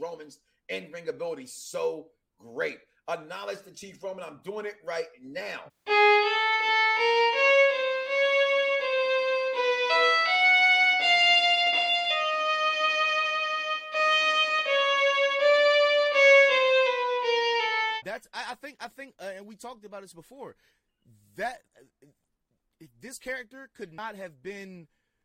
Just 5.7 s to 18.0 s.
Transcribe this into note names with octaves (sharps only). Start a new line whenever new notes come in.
G#4
A4
A4
A#4
C#5
C5
C#5
C5
B4
E5
F#5
F5
F5
D#5
D#5
C#5
D5
C#5
C5
B4
A#4
A4